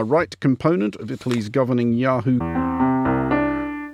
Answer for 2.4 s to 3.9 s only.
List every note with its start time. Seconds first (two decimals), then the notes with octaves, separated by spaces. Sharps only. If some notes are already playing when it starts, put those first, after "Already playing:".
Already playing: E2
2.55 C4
2.80 C3
3.05 C2
3.31 D4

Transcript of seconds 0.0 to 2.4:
right component of Italy's governing Yahoo